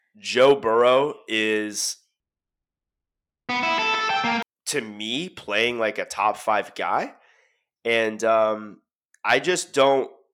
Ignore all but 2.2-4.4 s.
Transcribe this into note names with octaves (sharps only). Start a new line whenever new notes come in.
B3
E4
A4
A4
G5
A#3